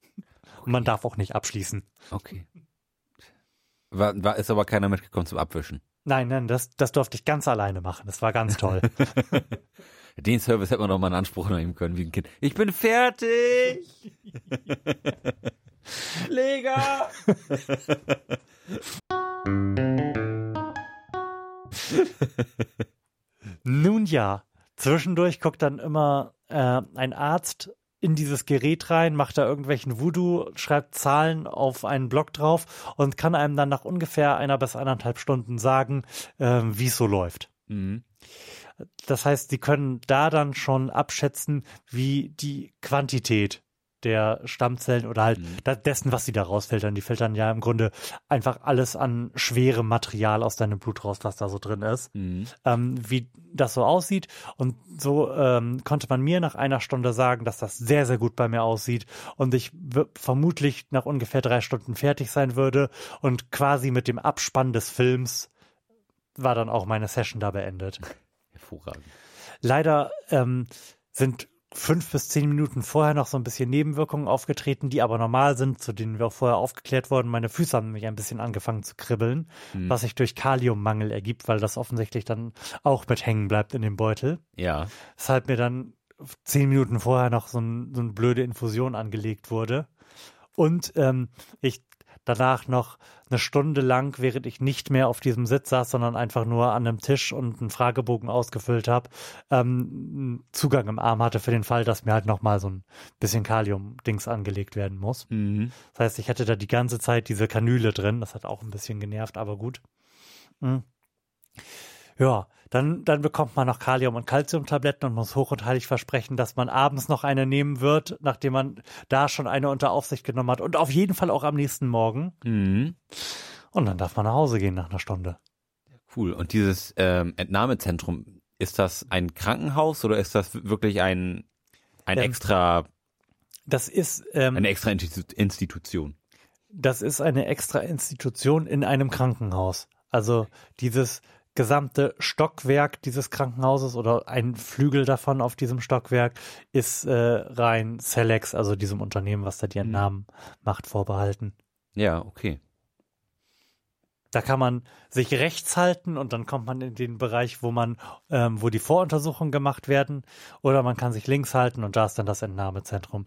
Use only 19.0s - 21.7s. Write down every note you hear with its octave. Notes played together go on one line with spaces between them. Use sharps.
F#4
G2
C3
D3
A2
D#4
G#5
F#4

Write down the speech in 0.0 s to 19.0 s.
Und man darf auch nicht abschließen. Okay. War, war, ist aber keiner mitgekommen zum Abwischen. Nein, nein, das, das durfte ich ganz alleine machen. Das war ganz toll. Den Service hätte man doch mal in Anspruch nehmen können wie ein Kind. Ich bin fertig! Pfleger!